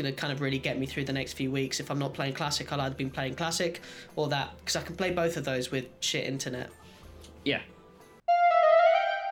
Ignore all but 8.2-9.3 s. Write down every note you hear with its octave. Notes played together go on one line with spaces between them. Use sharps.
F5
E5
D#5
E5
F5
F#5
G5